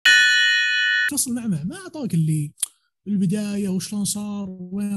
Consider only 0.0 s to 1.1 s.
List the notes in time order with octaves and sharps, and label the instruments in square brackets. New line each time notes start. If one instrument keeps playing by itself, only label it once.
[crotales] F#6 A6 A#6 D#7 F#7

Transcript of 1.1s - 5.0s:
في نص المعمعة. ما اعطوك اللي البدايه وشلون صار وين